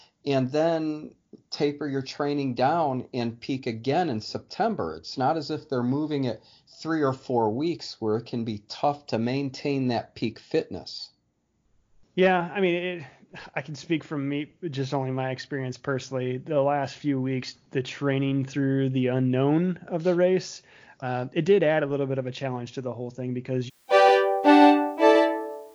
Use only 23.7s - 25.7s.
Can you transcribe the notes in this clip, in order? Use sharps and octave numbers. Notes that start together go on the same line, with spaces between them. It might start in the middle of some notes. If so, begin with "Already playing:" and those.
G4 B4 D5 G5
D4 G4 D5 F#5 A5
E4 A4 D5 A5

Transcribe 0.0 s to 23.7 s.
and then taper your training down and peak again in September. It's not as if they're moving it three or four weeks where it can be tough to maintain that peak fitness. Yeah, I mean, it, I can speak from me, just only my experience personally. The last few weeks, the training through the unknown of the race, uh, it did add a little bit of a challenge to the whole thing because